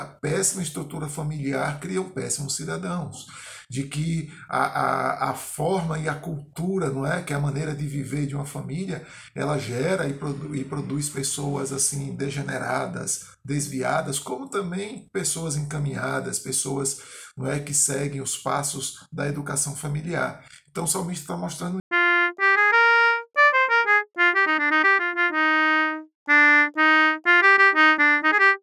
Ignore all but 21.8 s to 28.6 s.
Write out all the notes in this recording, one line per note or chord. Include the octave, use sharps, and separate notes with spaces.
F4
G4
G#4
A#4
D5
C5
A#4
G#4
F4
G4
D#4
D4
D#4
G4
F4
F4
D#4
D4
D#4
F4
G4
G4
D#4
D4
D#4
G#4
G4